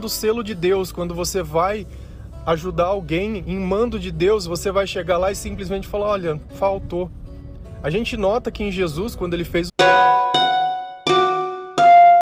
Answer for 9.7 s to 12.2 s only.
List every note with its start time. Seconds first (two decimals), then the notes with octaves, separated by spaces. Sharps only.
9.79 B4 C#5 F#5
10.34 F#5
11.07 F#4 D6
11.78 F5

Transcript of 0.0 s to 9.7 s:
o selo de Deus, quando você vai ajudar alguém em mando de Deus, você vai chegar lá e simplesmente falar: olha, faltou. A gente nota que em Jesus, quando ele fez